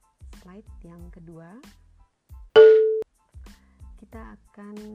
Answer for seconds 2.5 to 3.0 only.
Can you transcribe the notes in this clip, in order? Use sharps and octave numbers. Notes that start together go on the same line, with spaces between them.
A4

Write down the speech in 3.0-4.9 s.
Kita akan